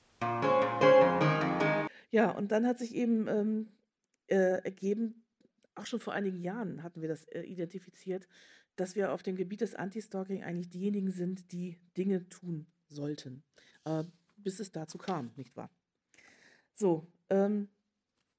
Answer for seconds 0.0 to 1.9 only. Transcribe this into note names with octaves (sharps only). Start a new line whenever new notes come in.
A#2
G#3 C#4 G#4 C5
A#2
G#3 C#4 G#4 C5
F2
D#3 G#3 D#4
F2
D#3 G#3 D#4